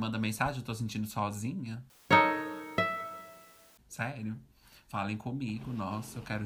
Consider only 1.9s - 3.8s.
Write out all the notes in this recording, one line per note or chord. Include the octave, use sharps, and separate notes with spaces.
D#4 A4 A#4 C#5
E5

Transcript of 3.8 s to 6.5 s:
Sério. Falem comigo, nossa, eu quero